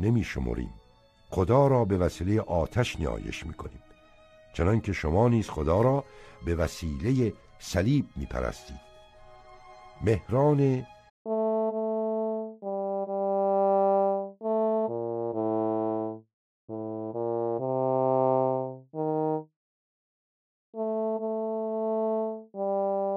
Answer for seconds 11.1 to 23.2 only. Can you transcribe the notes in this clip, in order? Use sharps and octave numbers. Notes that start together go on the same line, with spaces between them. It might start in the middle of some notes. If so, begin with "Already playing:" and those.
A3
A3
G3
G3
A3
A#2
A2
A2
A#2
C3
D#3
A3
A3
G3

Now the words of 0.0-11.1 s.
نمی خدا را به وسیله آتش نیایش می کنیم چنان که شما نیز خدا را به وسیله صلیب می پرستید مهران